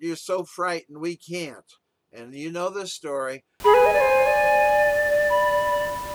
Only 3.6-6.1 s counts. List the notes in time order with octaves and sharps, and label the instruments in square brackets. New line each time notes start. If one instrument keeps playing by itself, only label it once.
[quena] G#4 [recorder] B5
[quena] B4 [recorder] G#5
[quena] D#5
D5
C5
D5
[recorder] B5